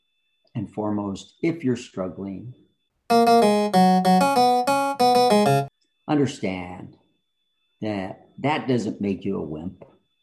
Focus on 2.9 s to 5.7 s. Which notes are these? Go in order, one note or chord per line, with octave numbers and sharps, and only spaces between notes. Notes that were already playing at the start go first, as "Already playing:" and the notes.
A#3
A#3
G#3
F#3
F#3
C#4
B3
C#4
B3
B3
G#3
C#3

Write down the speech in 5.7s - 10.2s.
understand that that doesn't make you a wimp.